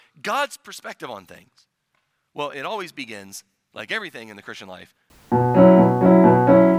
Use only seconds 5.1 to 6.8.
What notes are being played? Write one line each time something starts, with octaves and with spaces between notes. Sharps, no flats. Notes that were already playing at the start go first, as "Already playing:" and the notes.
B2
F#3 C#4 E4
B2
F#3 C#4 E4
B2
F#3 C#4 E4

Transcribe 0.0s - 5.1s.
God's perspective on things? Well, it always begins, like everything in the Christian life,